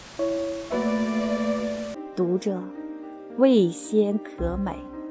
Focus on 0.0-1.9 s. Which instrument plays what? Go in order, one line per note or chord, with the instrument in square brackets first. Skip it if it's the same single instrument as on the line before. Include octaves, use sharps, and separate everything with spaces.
[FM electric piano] E4 C#5
[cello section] A3 A#3 D5 [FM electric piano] F#4 B4 E5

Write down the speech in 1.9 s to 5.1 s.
读着，味鲜可美，